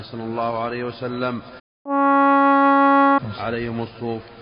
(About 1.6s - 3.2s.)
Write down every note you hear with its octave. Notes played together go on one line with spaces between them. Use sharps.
C#4